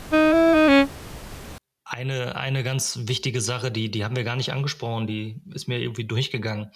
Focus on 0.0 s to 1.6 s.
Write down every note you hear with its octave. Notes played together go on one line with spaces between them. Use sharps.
D#4
E4
D#4
C#4